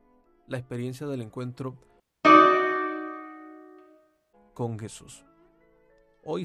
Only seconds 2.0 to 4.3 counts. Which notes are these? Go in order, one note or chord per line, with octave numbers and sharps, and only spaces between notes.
D#4 F#4 D5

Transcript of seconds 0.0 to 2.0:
la experiencia del encuentro